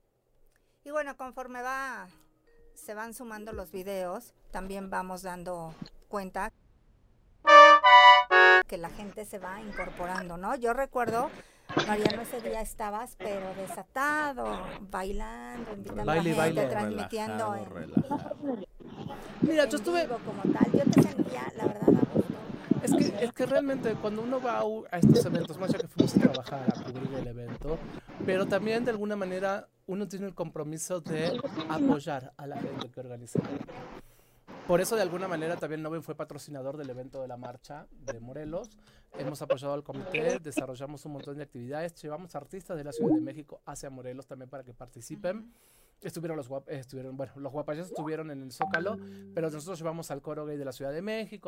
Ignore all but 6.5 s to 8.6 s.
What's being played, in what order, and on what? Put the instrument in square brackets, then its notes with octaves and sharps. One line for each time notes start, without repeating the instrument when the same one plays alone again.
[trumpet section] D#4 D5
D5 F#5 B5
F#4 G#4 A#4 C#5